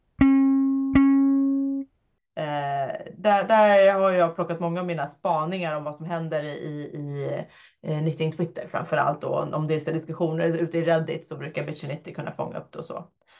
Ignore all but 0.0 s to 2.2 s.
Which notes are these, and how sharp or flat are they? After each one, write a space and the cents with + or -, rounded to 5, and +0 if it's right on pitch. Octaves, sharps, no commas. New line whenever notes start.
C#4 -40
C#4 -20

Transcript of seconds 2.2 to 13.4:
Eh, där, där har jag plockat många av mina spaningar om vad som händer i, i i eh, Knitting Twitter framför allt. Och om det är diskussioner ute i Reddit så brukar Bitchinity kunna fånga upp det och så.